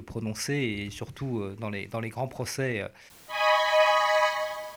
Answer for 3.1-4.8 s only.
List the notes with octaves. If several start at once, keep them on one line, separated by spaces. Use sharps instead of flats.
D#5 G#5 B5 C#6